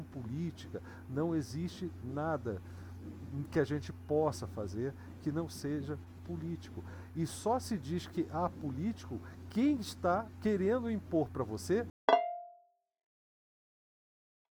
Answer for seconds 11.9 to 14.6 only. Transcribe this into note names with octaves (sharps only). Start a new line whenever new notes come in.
E5 F5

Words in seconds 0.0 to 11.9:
política. Não existe nada que a gente possa fazer que não seja político. E só se diz que há político quem está querendo impor para você